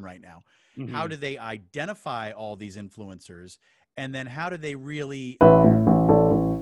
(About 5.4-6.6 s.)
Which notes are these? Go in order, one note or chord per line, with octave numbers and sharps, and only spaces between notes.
A1 B4 E5
A2
A1
A1 A4 D5
A1